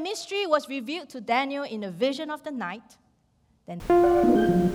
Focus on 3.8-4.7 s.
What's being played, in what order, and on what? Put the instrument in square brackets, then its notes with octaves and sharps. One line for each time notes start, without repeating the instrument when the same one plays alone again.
[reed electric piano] F4
[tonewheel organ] D5 F#5
A#3 B3 D#4
A3 G#4 G6
F3 F#3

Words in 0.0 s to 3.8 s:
mystery was revealed to Daniel in a vision of the night. Then